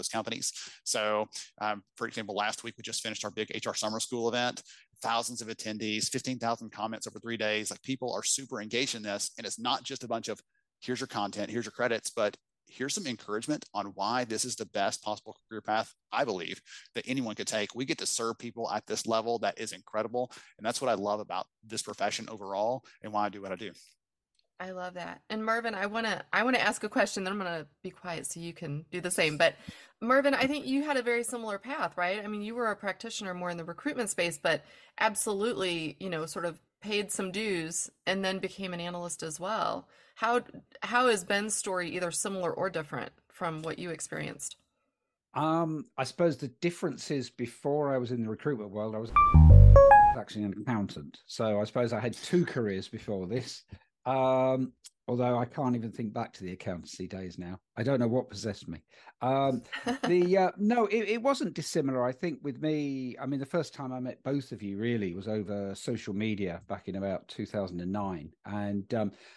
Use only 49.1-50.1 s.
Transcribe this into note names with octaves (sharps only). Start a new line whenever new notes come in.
D6
D#2
G1
C#5
G#5